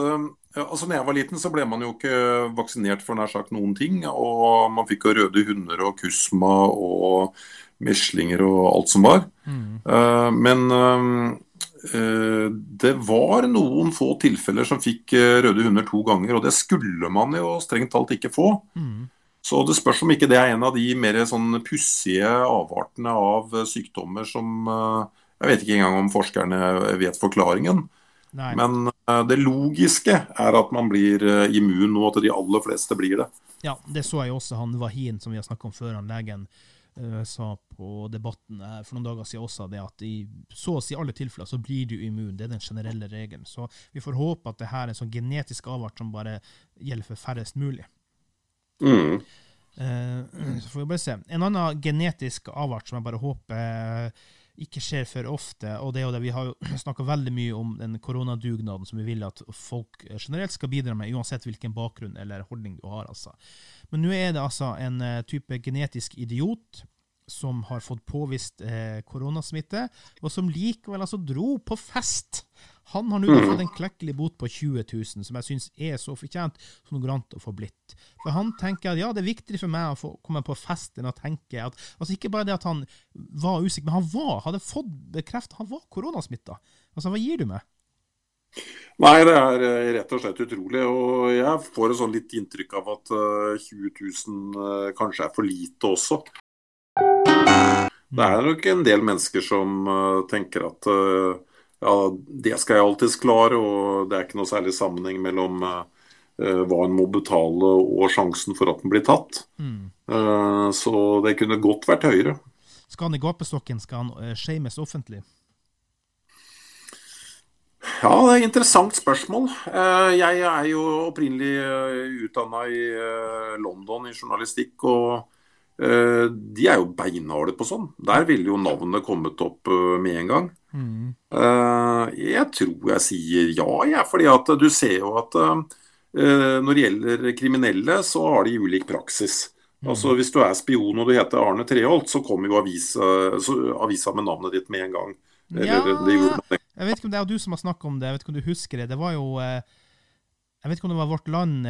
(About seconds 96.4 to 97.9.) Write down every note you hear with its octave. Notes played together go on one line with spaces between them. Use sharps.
G4 F#5 G5
F#3 D#4
G2 C#4 F#5